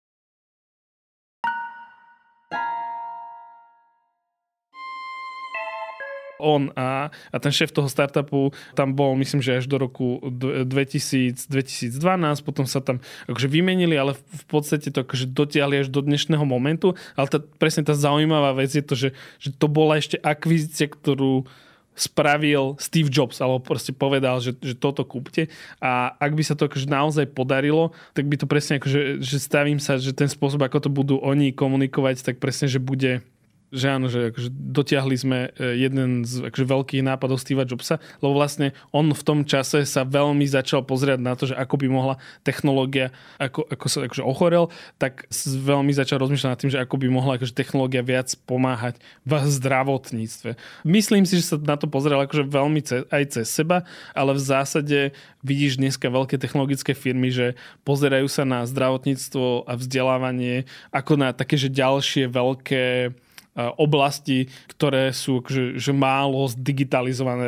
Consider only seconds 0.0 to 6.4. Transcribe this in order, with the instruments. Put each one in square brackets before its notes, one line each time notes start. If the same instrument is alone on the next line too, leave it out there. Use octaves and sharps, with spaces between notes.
[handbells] A#5 F#6
[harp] F5 G#5 A#5 B5
[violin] C6
[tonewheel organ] E5 A5
C#5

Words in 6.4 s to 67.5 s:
on a, a ten šéf toho startupu tam bol, myslím, že až do roku 2000, 2012, potom sa tam akože vymenili, ale v podstate to akože dotiahli až do dnešného momentu, ale tá, presne tá zaujímavá vec je to, že, že to bola ešte akvizícia, ktorú spravil Steve Jobs, alebo proste povedal, že, že toto kúpte. A ak by sa to akože naozaj podarilo, tak by to presne akože, že stavím sa, že ten spôsob, ako to budú oni komunikovať, tak presne, že bude že áno, že akože dotiahli sme e, jeden z akože veľkých nápadov Steva Jobsa, lebo vlastne on v tom čase sa veľmi začal pozrieť na to, že ako by mohla technológia, ako, ako sa akože ochorel, tak veľmi začal rozmýšľať nad tým, že ako by mohla akože technológia viac pomáhať v zdravotníctve. Myslím si, že sa na to pozrel akože veľmi ce, aj cez seba, ale v zásade vidíš dneska veľké technologické firmy, že pozerajú sa na zdravotníctvo a vzdelávanie ako na také, že ďalšie veľké oblasti, ktoré sú že, že málo zdigitalizované,